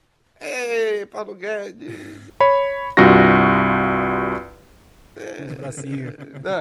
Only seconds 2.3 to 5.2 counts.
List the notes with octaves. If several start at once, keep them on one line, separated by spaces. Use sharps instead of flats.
C#5 B5
C2 G2 F4 F#4 A#6